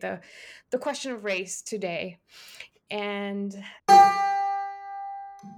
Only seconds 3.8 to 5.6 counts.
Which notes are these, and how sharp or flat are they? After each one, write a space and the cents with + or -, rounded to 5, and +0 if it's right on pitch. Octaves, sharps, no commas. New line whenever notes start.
G4 +20